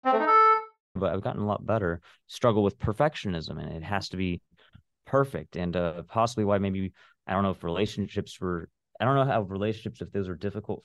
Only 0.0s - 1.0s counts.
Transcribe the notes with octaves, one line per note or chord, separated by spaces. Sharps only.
C4
A3
D#4
A4